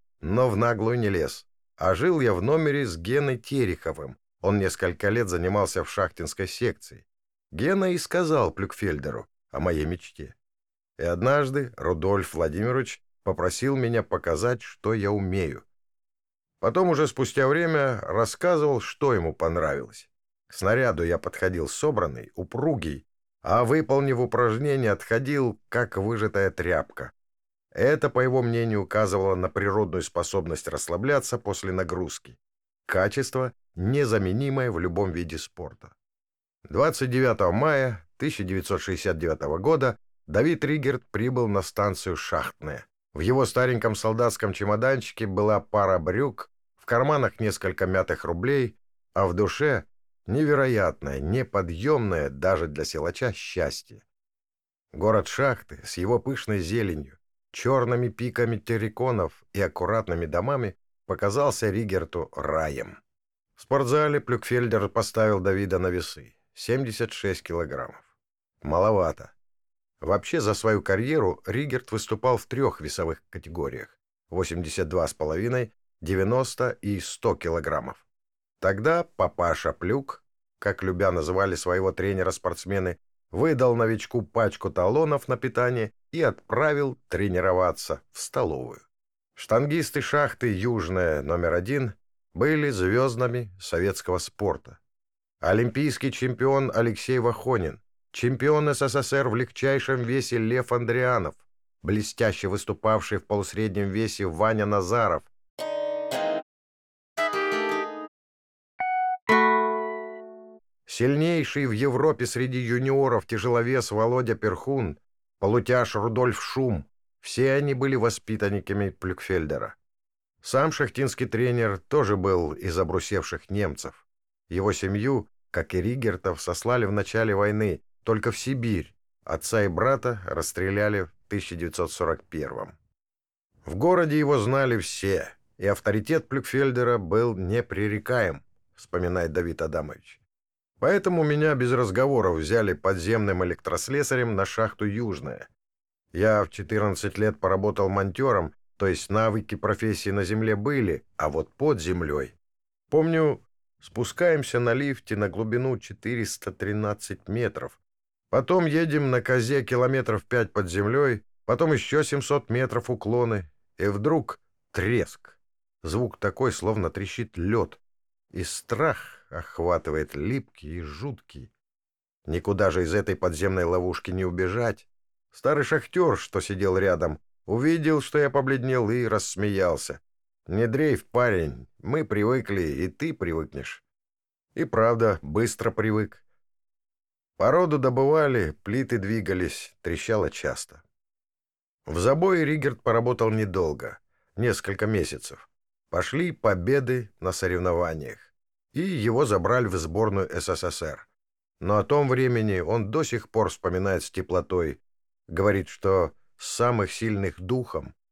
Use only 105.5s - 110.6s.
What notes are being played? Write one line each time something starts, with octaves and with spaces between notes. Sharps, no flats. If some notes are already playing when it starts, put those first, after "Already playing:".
D3 D#4
D#3 E3 G#3 A#3 C4 D#4
D#4 G#4 B4 E5
A#3 G4
A3 D4 B4
D#4 G#4
F#5
A3 F#4 B5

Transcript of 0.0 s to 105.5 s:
но в наглую не лез. А жил я в номере с Геной Тереховым. Он несколько лет занимался в шахтинской секции. Гена и сказал Плюкфельдеру о моей мечте. И однажды Рудольф Владимирович попросил меня показать, что я умею. Потом уже спустя время рассказывал, что ему понравилось. К снаряду я подходил собранный, упругий, а, выполнив упражнение, отходил, как выжатая тряпка. Это, по его мнению, указывало на природную способность расслабляться после нагрузки. Качество, незаменимое в любом виде спорта. 29 мая 1969 года Давид Ригерт прибыл на станцию «Шахтная». В его стареньком солдатском чемоданчике была пара брюк, в карманах несколько мятых рублей, а в душе невероятное, неподъемное даже для силача счастье. Город Шахты с его пышной зеленью, черными пиками терриконов и аккуратными домами показался Ригерту раем. В спортзале Плюкфельдер поставил Давида на весы. 76 килограммов. Маловато. Вообще за свою карьеру Ригерт выступал в трех весовых категориях. 82,5, 90 и 100 килограммов. Тогда папаша Плюк, как любя называли своего тренера спортсмены, выдал новичку пачку талонов на питание и отправил тренироваться в столовую. Штангисты шахты «Южная» номер один были звездами советского спорта. Олимпийский чемпион Алексей Вахонин, чемпион СССР в легчайшем весе Лев Андрианов, блестяще выступавший в полусреднем весе Ваня Назаров,